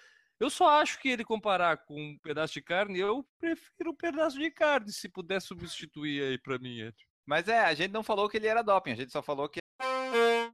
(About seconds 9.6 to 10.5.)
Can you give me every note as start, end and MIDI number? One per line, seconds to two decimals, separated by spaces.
9.81 10.07 60
10.12 10.41 58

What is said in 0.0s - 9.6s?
Eu só acho que ele comparar com um pedaço de carne, eu prefiro um pedaço de carne, se puder substituir aí para mim. Mas é, a gente não falou que ele era doping, a gente só falou que